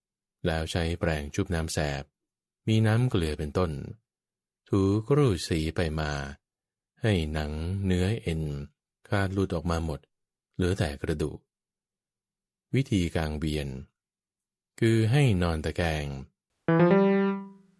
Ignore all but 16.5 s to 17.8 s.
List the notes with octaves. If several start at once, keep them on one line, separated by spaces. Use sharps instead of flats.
E3
F3
G3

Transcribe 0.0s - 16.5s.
แล้วใช้แปลงจุบน้ำแสบมีน้ำเกลือเป็นต้นถูกรูดสีไปมาให้หนังเนื้อเอ็นขาดหลุดออกมาหมดเหลือแต่กระดูกวิธีกลางเบียนคือให้นอนตะแกง